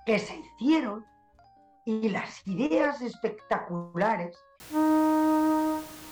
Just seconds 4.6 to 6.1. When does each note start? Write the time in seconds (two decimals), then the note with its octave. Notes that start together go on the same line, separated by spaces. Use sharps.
4.72 D#4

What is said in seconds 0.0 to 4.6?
que se hicieron y las ideas espectaculares